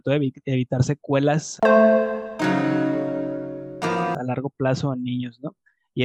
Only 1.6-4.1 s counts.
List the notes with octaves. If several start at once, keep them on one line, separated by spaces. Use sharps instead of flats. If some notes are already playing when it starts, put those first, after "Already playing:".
A3 C5
C#3 F#3 D#4
F3 A#3 B3